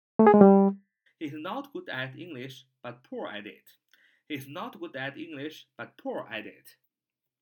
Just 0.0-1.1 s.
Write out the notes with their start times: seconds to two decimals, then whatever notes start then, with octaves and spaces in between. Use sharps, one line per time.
0.19 A3
0.27 G#4
0.34 G#3
0.41 G3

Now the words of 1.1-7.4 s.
He is not good at English, but poor at it. He's not good at English, but poor at it.